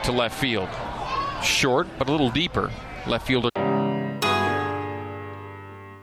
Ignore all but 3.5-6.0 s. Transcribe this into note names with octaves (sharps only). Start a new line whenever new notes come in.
G#2 C#3 E3 G3 B3
G2 B3 E4 F#4 G#4
A#2 D3